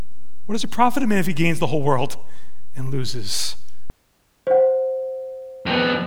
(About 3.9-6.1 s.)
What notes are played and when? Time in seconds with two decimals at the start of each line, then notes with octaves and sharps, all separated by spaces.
4.47 C5 F#5
5.66 F2 B3